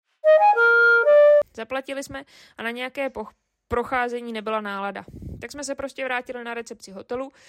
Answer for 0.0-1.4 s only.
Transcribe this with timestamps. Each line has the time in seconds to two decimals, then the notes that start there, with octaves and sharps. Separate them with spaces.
0.25 D#5
0.39 G#5
0.55 A#4
1.05 D5